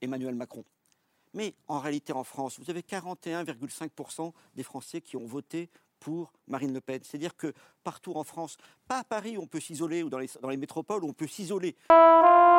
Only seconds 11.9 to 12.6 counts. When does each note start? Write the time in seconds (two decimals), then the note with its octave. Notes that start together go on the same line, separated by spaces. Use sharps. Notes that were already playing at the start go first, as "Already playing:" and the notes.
Already playing: E4
12.23 F4